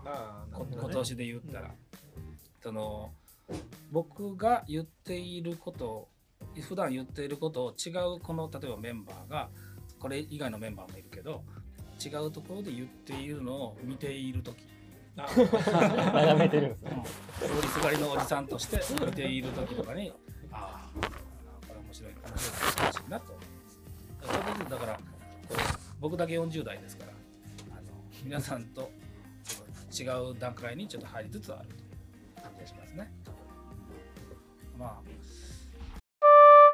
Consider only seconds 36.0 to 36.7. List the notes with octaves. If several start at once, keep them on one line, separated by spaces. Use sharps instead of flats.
D5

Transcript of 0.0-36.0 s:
あこ今年で言ったら、その僕が言っていること普段言っていることを違うこの例えばメンバーがこれ以外のメンバーもいるけど違うところで言っているのを見ている時。眺めてるんですね。通りすがりのおじさんとして見ている時とかにああこれ面白い面白い楽しいなと思いますだからだから 僕だけ40代ですから あの皆さんと違う段階にちょっと入りつつあるという感じがしますね。ま